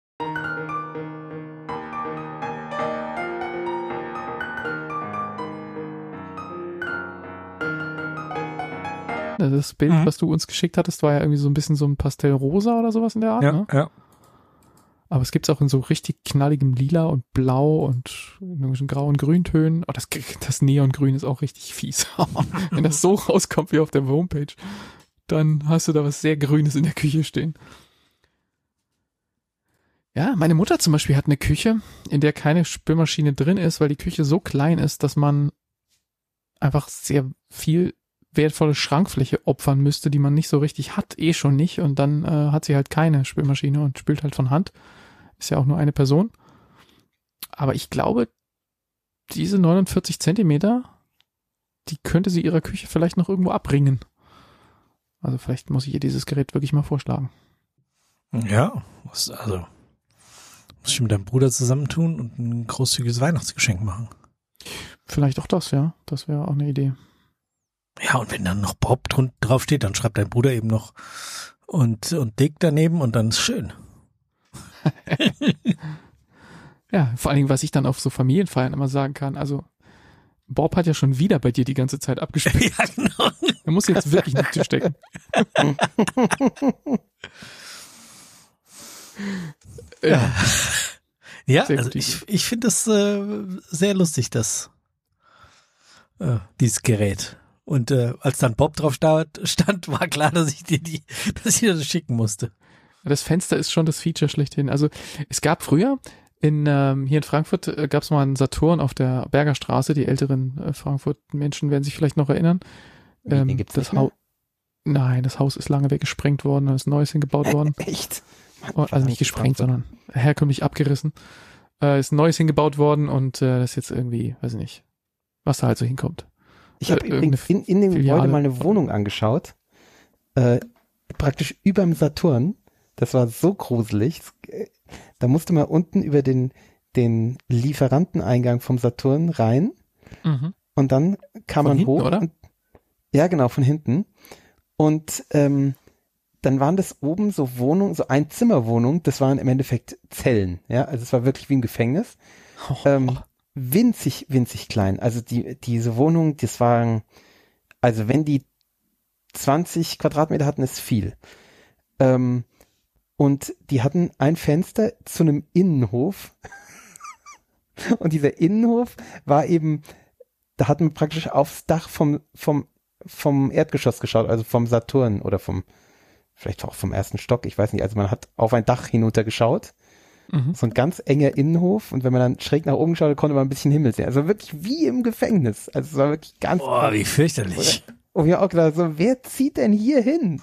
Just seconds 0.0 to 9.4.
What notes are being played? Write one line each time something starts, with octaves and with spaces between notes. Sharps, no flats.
D#3 A#5
F#6
F6
D#3
D6
D#3
D#3
D#2 B5
D6
D#3
D#6
D#2 G#5
D5
D#2 D#5
F3 F5
F#5
F3
A#5
D#2
D#6
D#2
F#6
F#6
D#3 F6
D6
G#2
D6
D#3 B5
D#3
F#2
D#6
F3
F#6
F#2 F6
F#2
D#3 F6
F6
D#3 F6
D#6
F#5
D#3 G#5
F#5
F#2
G#5
D#2 F5
D#5